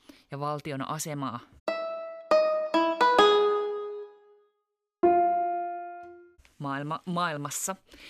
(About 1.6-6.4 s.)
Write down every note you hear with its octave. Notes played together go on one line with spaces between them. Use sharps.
E5
D#5
E4
B4
G#4
F4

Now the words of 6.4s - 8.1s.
maailma, maailmassa,